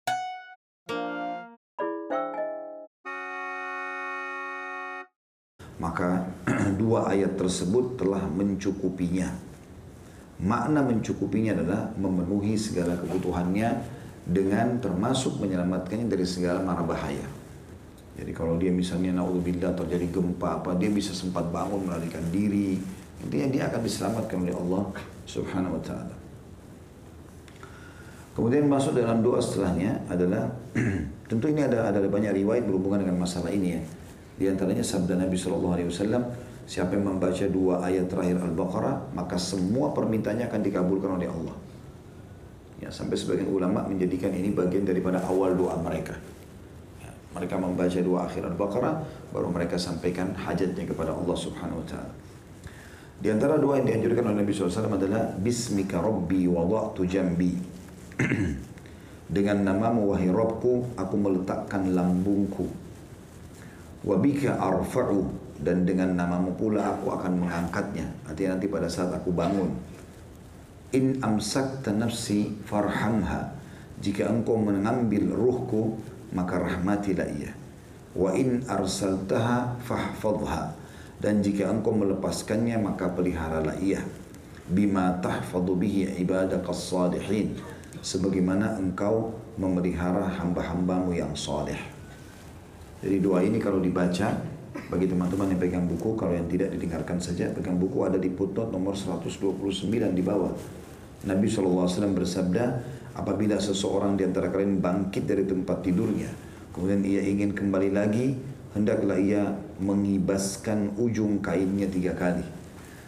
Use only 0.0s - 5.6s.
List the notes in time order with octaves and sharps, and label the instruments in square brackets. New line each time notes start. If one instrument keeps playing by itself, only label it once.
[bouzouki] F#5
[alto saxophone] F3 [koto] A#3 [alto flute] D4 [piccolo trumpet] F5
[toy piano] E4 G#4 D5 B5
D4 C5 E5 G5 C#6 E6
D#5 G#5
[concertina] C#4 F#4 F#5 D#6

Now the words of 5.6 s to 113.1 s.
maka dua ayat tersebut telah mencukupinya. Makna mencukupinya adalah memenuhi segala kebutuhannya dengan termasuk menyelamatkannya dari segala mara bahaya. Jadi kalau dia misalnya naudzubillah terjadi gempa apa dia bisa sempat bangun melarikan diri. Intinya dia akan diselamatkan oleh Allah Subhanahu wa taala. Kemudian masuk dalam doa setelahnya adalah tentu ini ada ada banyak riwayat berhubungan dengan masalah ini ya. Di antaranya sabda Nabi Shallallahu alaihi wasallam, siapa yang membaca dua ayat terakhir Al-Baqarah, maka semua permintaannya akan dikabulkan oleh Allah. Ya, sampai sebagian ulama menjadikan ini bagian daripada awal doa mereka. Mereka membaca dua akhir Al-Baqarah, baru mereka sampaikan hajatnya kepada Allah Subhanahu wa taala. Di antara doa yang dianjurkan oleh Nabi SAW adalah Bismika Rabbi wada'tu jambi Dengan namamu wahai Rabbku, aku meletakkan lambungku. Wabika arfa'u dan dengan namamu pula aku akan mengangkatnya. Artinya nanti pada saat aku bangun. In amsakta nafsi farhamha. Jika engkau mengambil ruhku, maka rahmatilah ia. Wa in arsaltaha fahfadha. Dan jika engkau melepaskannya, maka peliharalah ia. Bima tahfadu bihi ibadakas salihin. Sebagaimana engkau memelihara hamba-hambamu yang saleh. Jadi doa ini kalau dibaca, bagi teman-teman yang pegang buku, kalau yang tidak didengarkan saja, pegang buku ada di footnote nomor 129 di bawah. Nabi SAW bersabda, apabila seseorang di antara kalian bangkit dari tempat tidurnya, kemudian ia ingin kembali lagi, hendaklah ia mengibaskan ujung kainnya tiga kali.